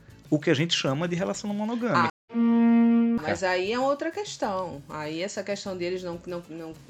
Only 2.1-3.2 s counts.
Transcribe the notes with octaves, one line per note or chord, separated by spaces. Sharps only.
A#3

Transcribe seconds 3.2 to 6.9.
Ah, mas aí é outra questão. Aí essa questão deles não, não, não,